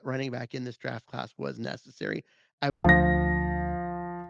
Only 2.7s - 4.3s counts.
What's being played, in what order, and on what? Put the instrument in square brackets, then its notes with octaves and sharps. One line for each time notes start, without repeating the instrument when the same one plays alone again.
[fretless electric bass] D2 [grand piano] F3 A#6